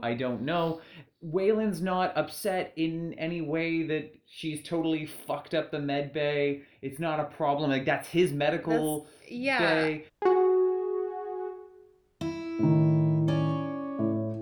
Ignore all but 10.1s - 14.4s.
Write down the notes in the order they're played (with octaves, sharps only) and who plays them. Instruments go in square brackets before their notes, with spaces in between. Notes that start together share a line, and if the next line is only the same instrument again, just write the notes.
[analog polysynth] F#4 G#4
[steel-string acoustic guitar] E4
[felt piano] A2 D#3
[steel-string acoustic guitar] C#4 C#5 D5
[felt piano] A2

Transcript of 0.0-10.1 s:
I don't know. Weyland's not upset in any way that she's totally fucked up the med bay. It's not a problem. Like that's his medical yeah, bay.